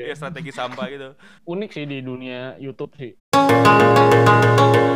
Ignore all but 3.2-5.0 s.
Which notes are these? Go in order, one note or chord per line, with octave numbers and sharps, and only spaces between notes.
C#4
A#2
G#3
A#2
C#4
A#2
G#3
A#2
C#4
A#2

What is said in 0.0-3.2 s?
Iya, strategi sampah gitu Unik sih di dunia YouTube sih.